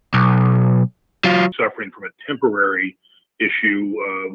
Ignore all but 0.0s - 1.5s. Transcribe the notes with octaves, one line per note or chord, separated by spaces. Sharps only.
B1
F#3 F4